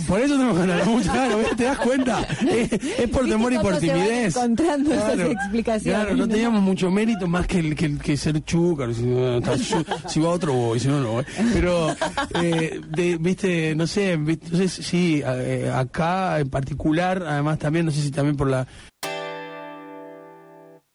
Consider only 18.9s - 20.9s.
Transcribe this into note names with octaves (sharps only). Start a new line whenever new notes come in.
E3 D4 G4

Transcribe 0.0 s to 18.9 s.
Por eso tenemos que ganar mucho, claro, ¿ves? ¿te das cuenta? Es, es por ¿Viste temor y por timidez. encontrando esas explicaciones, Claro, no no? teníamos mucho mérito más que, el, que, el- que ser chúcaro. Si, si va otro voy, si no, no voy. Pero, eh, de- viste, no sé, si sí, eh, acá en particular, además también, no sé si también por la...